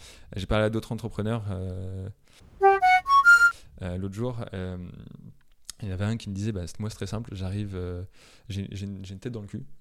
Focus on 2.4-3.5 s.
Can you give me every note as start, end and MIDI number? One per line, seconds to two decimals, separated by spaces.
2.61 2.75 67
2.79 2.95 78
3.06 3.20 85
3.24 3.46 89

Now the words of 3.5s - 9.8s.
euh, l'autre jour. euh, il y en avait un qui me disait bah, Moi, c'est très simple. J'arrive, euh, j'ai une, tête dans le cul